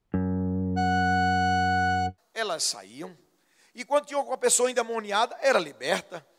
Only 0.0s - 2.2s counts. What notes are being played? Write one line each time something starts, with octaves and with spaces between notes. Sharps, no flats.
F#2
F#5 F#6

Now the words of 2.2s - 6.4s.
elas saíam. E quando tinha uma pessoa endemoniada, era liberta.